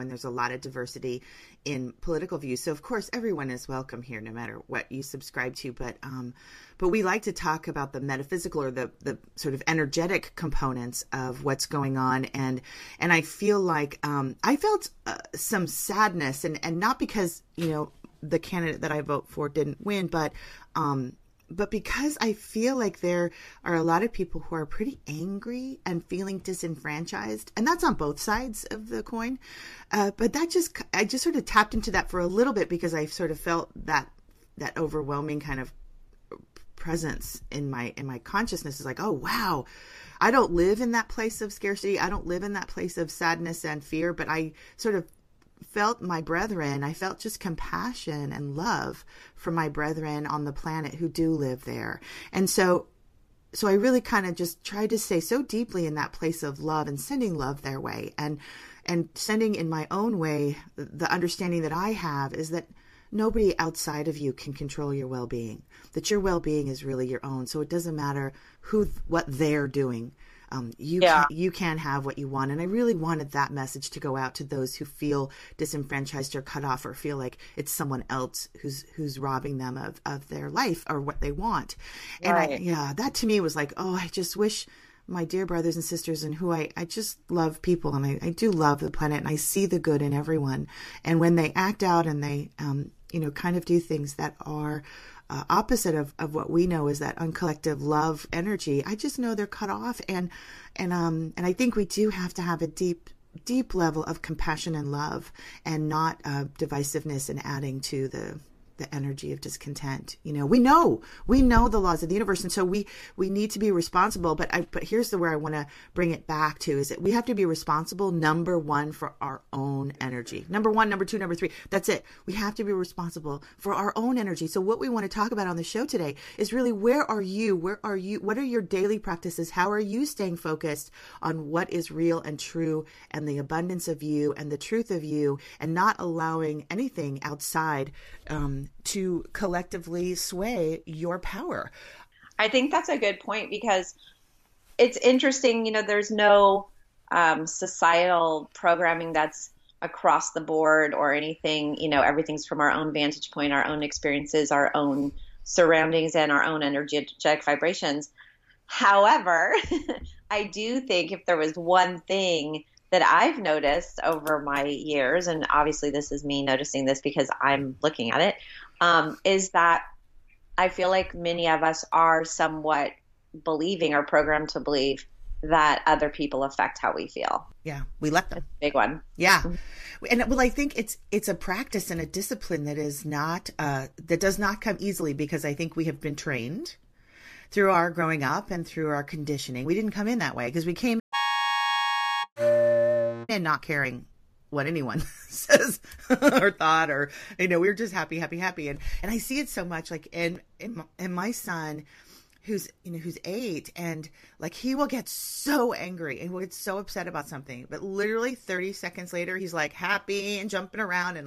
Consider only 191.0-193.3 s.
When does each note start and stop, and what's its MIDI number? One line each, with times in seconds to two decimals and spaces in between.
191.13 192.23 80
191.13 192.23 82
191.13 192.23 85
192.39 193.23 46
192.39 193.07 74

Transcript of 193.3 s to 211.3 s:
in not caring what anyone says or thought or you know we are just happy happy happy. And and i see it so much like in in my, in my son who's you know who's eight and like he will get so angry and will get so upset about something but literally 30 seconds later he's like happy and jumping around and